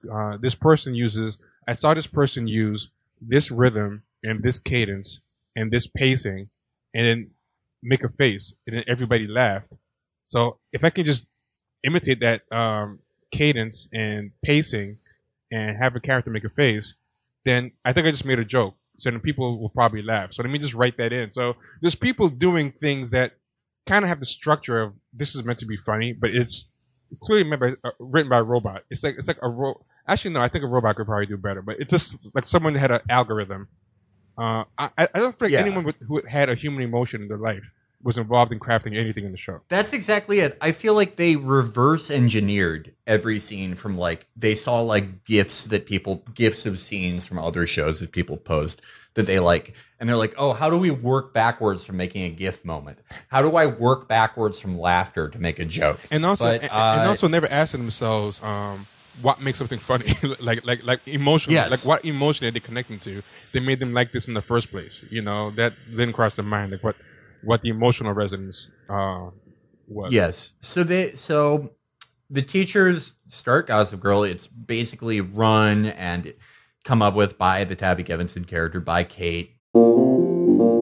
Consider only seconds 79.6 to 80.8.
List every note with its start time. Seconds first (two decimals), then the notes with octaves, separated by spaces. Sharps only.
79.75 A#2
79.96 C3
80.18 F3
80.47 G1
80.59 A#2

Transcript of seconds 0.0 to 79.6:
Uh, this person uses. I saw this person use this rhythm and this cadence and this pacing, and then make a face, and then everybody laughed. So if I can just imitate that um, cadence and pacing, and have a character make a face, then I think I just made a joke. So then people will probably laugh. So let me just write that in. So there's people doing things that kind of have the structure of this is meant to be funny, but it's clearly uh, written by a robot. It's like it's like a ro- actually no, I think a robot could probably do better, but it's just like someone that had an algorithm. Uh, I, I don't think Yeah. anyone with, who had a human emotion in their life was involved in crafting anything in the show. That's exactly it. I feel like they reverse engineered every scene from like they saw like gifts that people gifts of scenes from other shows that people post that they like and they're like, "Oh, how do we work backwards from making a gif moment? How do I work backwards from laughter to make a joke?" and also But, and, uh, and also never asking themselves um, what makes something funny like like like emotional Yes. like what emotion are they connecting to that made them like this in the first place you know that didn't cross their mind like what what the emotional resonance uh, was Yes. So they so the teachers start Gossip Girl. It's basically run and come up with by the Tabby Gevinson character by Kate.